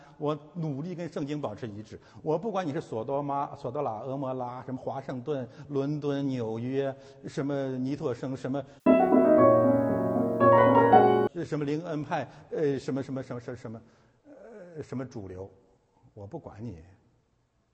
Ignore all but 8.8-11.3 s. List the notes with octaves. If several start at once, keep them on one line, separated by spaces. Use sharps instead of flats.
F#3 E4 E5
F#4 F#5
A#3 E4 E5
D#4 D#5
A#2 C#5 C#6
C#4
F#3
A#3
A#2 C#5 C#6
A#5
B4 B5
C#4
A#4 A#5
G#3 F#4 F#5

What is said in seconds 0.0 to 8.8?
我努力跟圣经保持一致。我不管你是索多玛、索多拉、俄摩拉，什么华盛顿、伦敦、纽约，什么尼托生，什么